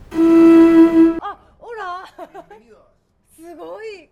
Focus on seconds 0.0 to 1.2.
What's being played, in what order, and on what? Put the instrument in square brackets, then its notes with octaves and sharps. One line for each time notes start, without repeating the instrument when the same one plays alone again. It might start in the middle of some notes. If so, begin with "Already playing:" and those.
[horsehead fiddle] E4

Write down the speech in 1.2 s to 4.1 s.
あ、オラ。すごい。